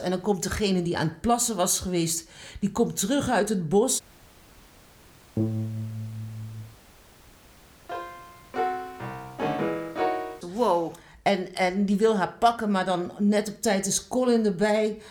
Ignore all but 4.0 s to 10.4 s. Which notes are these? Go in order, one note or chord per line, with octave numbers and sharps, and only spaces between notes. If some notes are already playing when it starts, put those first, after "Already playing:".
A2
F4 C5
C4 F#4 A4
C2
D3 D#3 A3 C#4 D#4
A#2 E3 G#3
D#4 E4 F#4 A#4 C#5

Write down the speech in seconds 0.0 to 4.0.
En dan komt degene die aan het plassen was geweest. Die komt terug uit het bos.